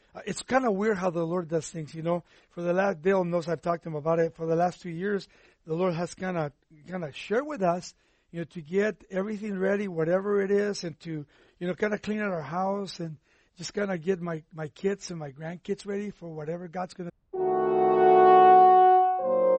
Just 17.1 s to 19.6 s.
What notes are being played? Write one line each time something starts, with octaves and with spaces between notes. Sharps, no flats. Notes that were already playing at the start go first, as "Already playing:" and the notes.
F2 D#3 A3 F#4
A#2 F#3 A#3 D#4 C5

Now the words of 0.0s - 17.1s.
Uh, it's kind of weird how the Lord does things, you know. For the last, Dale knows I've talked to him about it. For the last two years, the Lord has kind of, kind of shared with us, you know, to get everything ready, whatever it is, and to, you know, kind of clean out our house and just kind of get my, my kids and my grandkids ready for whatever God's going